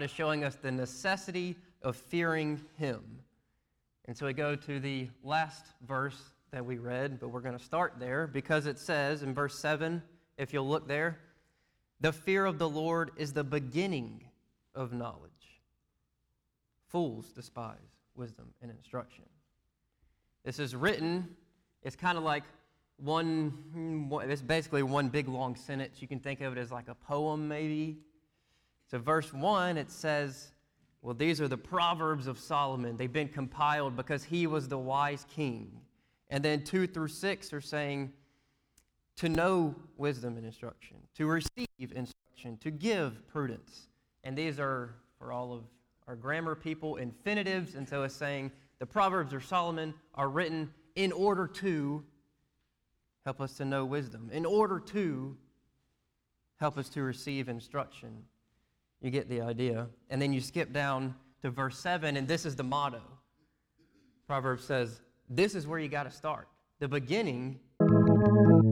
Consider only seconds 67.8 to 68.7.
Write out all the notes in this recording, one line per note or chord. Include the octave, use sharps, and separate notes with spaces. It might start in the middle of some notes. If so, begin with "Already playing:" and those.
Already playing: E3 G#3
A2
A2
A2
E3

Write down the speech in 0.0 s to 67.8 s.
is showing us the necessity of fearing Him. And so we go to the last verse that we read, but we're going to start there because it says in verse 7, if you'll look there, the fear of the Lord is the beginning of knowledge. Fools despise wisdom and instruction. This is written, it's kind of like hmm, one, it's basically one big long sentence. You can think of it as like a poem, maybe. So, verse 1, it says, Well, these are the Proverbs of Solomon. They've been compiled because he was the wise king. And then 2 through 6 are saying, To know wisdom and instruction, to receive instruction, to give prudence. And these are, for all of our grammar people, infinitives. And so it's saying, the Proverbs of Solomon are written in order to help us to know wisdom, in order to help us to receive instruction. You get the idea. And then you skip down to verse 7, and this is the motto. Proverbs says, This is where you got to start. The beginning